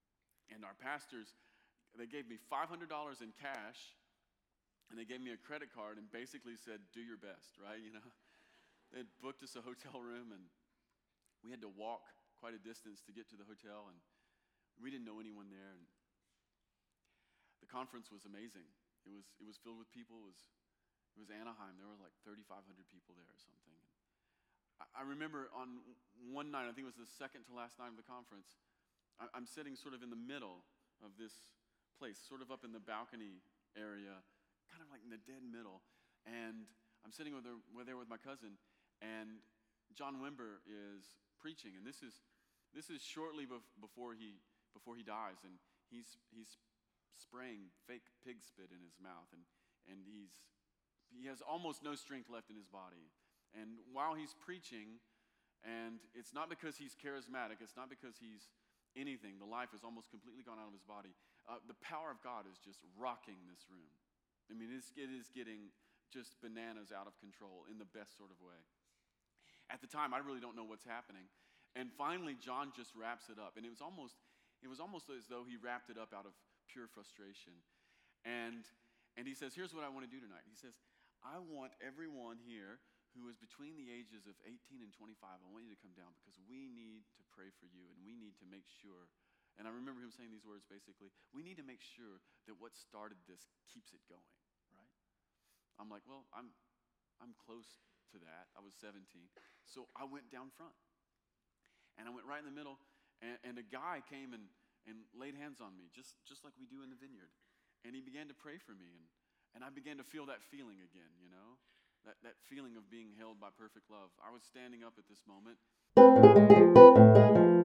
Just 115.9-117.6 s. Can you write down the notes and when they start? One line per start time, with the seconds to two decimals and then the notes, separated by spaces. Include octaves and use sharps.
115.97 C4 B4
116.16 A2
116.23 G#4
116.36 G#3
116.50 G#4
116.56 F3
116.75 C4 B4
116.95 A2
117.15 G#3 G#4
117.35 F3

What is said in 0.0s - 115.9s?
And our pastors, they gave me $500 in cash and they gave me a credit card and basically said, do your best, right? You know, they had booked us a hotel room and we had to walk quite a distance to get to the hotel and we didn't know anyone there. And the conference was amazing. It was, it was filled with people. It was, it was Anaheim. There were like 3,500 people there or something. I, I remember on one night, I think it was the second to last night of the conference, I, I'm sitting sort of in the middle of this place, sort of up in the balcony area, kind of like in the dead middle. And I'm sitting with there, there with my cousin, and John Wimber is preaching. And this is, this is shortly bef- before, he, before he dies. And he's, he's spraying fake pig spit in his mouth. And, and he's, he has almost no strength left in his body. And while he's preaching, and it's not because he's charismatic, it's not because he's anything, the life has almost completely gone out of his body. Uh, the power of God is just rocking this room. I mean, it's, it is getting just bananas out of control in the best sort of way. At the time, I really don't know what's happening. And finally, John just wraps it up. And it was almost, it was almost as though he wrapped it up out of pure frustration. And, and he says, Here's what I want to do tonight. He says, I want everyone here who is between the ages of 18 and 25, I want you to come down because we need to pray for you and we need to make sure. And I remember him saying these words basically we need to make sure that what started this keeps it going, right? I'm like, well, I'm, I'm close to that. I was 17. So I went down front. And I went right in the middle, and, and a guy came and, and laid hands on me, just, just like we do in the vineyard. And he began to pray for me, and, and I began to feel that feeling again, you know? That, that feeling of being held by perfect love. I was standing up at this moment,